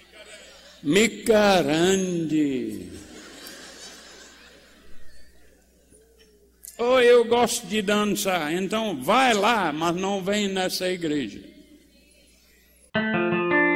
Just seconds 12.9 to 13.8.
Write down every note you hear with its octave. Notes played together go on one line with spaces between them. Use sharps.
A3
F3
F3
D4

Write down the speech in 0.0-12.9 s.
Micarande. Oh, eu gosto de dançar. Então vai lá, mas não vem nessa igreja.